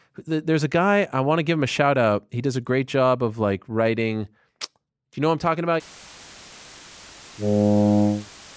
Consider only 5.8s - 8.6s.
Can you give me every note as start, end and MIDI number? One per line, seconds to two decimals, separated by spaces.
7.40 8.15 44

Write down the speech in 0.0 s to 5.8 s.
There's a guy I want to give him a shout out. He does a great job of like writing. Do you know what I'm talking about?